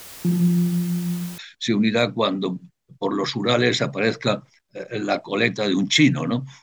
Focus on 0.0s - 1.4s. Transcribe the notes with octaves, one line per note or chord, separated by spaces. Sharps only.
F3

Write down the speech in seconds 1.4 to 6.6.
se unirá cuando por los Urales aparezca eh, la coleta de un chino, ¿no?